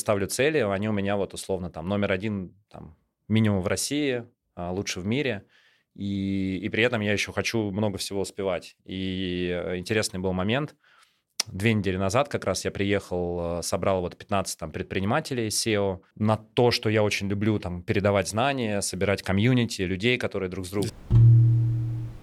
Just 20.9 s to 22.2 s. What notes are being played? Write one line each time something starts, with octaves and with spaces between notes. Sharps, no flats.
A#2 D#4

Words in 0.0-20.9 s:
ставлю цели, они у меня вот условно там номер один, там, минимум в России, а, лучше в мире, и, и при этом я еще хочу много всего успевать. И э, интересный был момент– две недели назад как раз я приехал, э, собрал вот 15 там предпринимателей SEO на то, что я очень люблю там передавать знания, собирать комьюнити, людей, которые друг с другом.